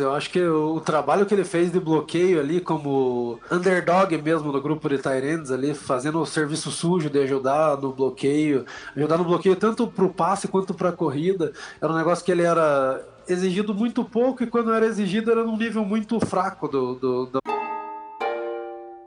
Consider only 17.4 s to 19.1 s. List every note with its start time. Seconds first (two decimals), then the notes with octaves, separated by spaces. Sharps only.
17.45 D#4 G#4 A5
18.20 F4 A#4 D5 G5